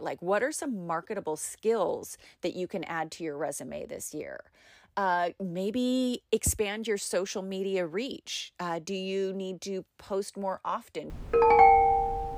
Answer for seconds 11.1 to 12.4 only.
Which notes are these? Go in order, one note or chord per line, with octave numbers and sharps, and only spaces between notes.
A#4
A5
G#5
G5